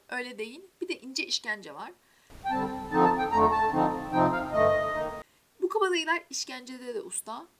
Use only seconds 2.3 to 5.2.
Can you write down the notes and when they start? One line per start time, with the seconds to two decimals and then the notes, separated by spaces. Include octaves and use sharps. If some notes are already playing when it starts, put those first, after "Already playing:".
2.46 G5
2.50 D3 G3 C4 A5
2.91 D3 F3 C4 D#4 A5
3.05 A5
3.18 G5
3.31 F2 D3 A3 A#5
3.52 A5
3.72 D3 F3 C4 D#4
4.12 C3 F3 C4 D#4 G5
4.32 F5
4.52 G2 D3 A3 D#5
4.94 D#3 A#3 D#4